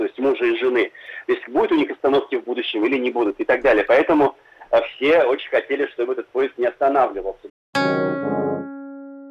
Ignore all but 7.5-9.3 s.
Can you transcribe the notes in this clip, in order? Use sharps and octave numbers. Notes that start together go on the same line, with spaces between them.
C#2 C3 D#3 F#3 C#4
G2 D3 F3 G#3 C4